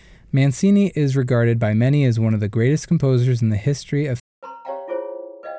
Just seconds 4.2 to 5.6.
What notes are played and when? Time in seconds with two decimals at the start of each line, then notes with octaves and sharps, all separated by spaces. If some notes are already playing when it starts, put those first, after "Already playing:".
4.43 B4 A#5 C6
4.65 G4 C#5 D5 F5 G5 A#5
4.88 E4 F4 G#4 C5 C#5
5.43 B4 D5 D#5 F5 G5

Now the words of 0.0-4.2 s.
Mancini is regarded by many as one of the greatest composers in the history of